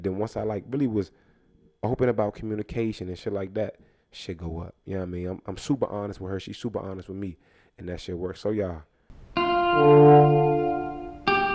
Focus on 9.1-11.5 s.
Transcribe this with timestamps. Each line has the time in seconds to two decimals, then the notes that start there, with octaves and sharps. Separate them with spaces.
9.37 F4
9.75 D3
11.28 G4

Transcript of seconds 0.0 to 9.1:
Then once I like really was open about communication and shit like that, shit go up. You know what I mean? I'm I'm super honest with her. She's super honest with me, and that shit works. So y'all,